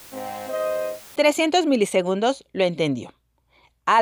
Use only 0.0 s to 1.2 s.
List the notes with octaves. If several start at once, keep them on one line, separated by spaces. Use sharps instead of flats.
G#2 C4
E2 C5 D#5